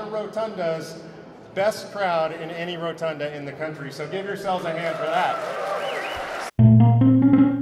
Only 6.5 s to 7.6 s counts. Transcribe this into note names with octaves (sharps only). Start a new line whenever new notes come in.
A#2 A3
A#3
C4
C#4
C4
C#4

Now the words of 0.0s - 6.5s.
of rotundas. Best crowd in any rotunda in the country. So give yourselves a hand for that.